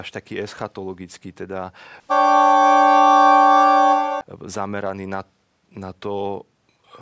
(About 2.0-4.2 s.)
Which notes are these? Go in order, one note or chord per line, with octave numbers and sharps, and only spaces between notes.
D4 C#5 G5 D6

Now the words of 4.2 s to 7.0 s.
zameraný na, na to, e,